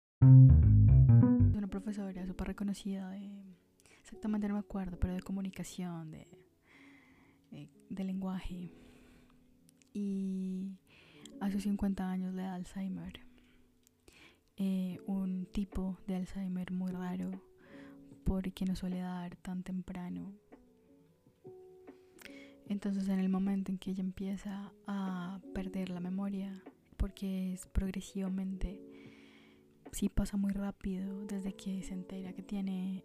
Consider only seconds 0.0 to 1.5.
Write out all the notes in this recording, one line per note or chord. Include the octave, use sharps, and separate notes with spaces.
C3
D#2
G#1
C2
A#2
B3
G1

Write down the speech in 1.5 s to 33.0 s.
una profesora súper reconocida de, exactamente no me acuerdo, pero de comunicación, de, de, lenguaje. Y hace 50 años le da Alzheimer. Eh, un tipo de Alzheimer muy raro porque no suele dar tan temprano. Entonces en el momento en que ella empieza a perder la memoria, porque es progresivamente, sí pasa muy rápido desde que se entera que tiene